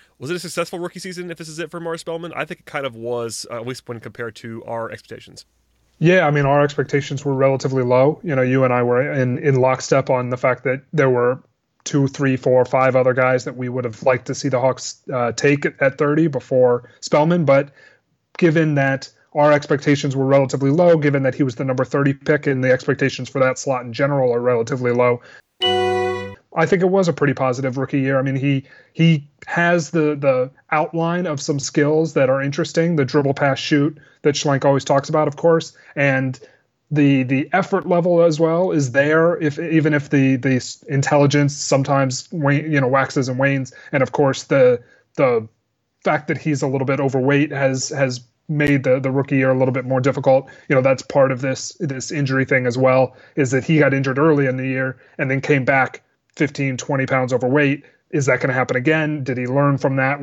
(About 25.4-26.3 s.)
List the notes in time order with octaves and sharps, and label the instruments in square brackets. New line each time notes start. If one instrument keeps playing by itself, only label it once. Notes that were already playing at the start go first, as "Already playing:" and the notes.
[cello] G2 B4 [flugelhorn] F#4 [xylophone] F#7